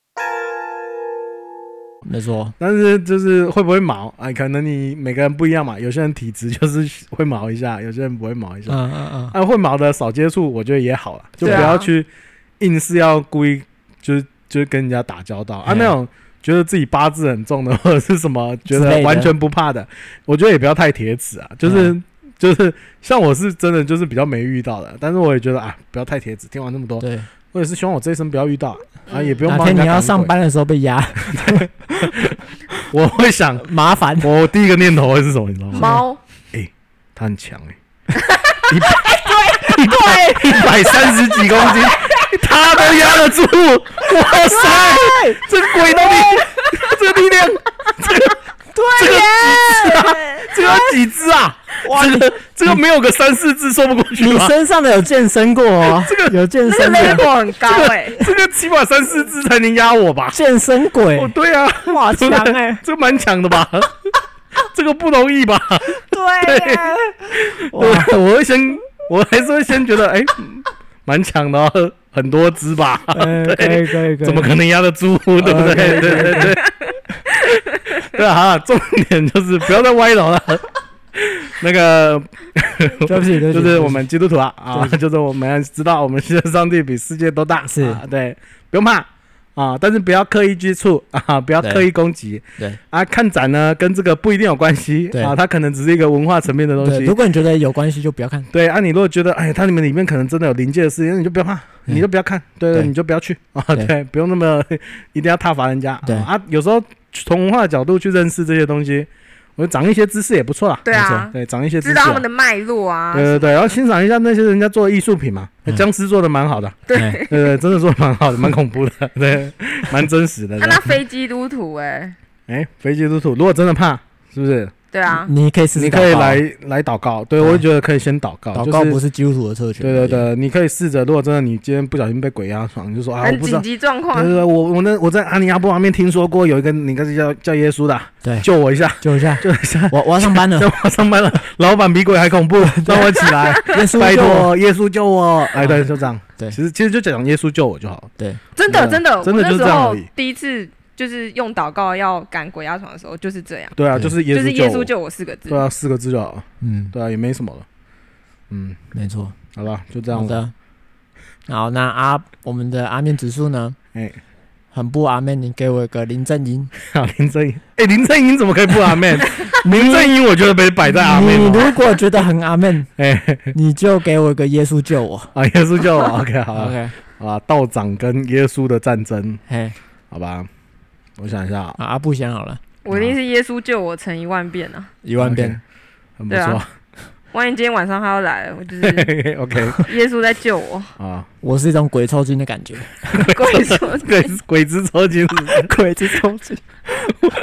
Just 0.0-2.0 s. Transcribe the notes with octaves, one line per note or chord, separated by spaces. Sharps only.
F4 A#4 B4 G#5 A5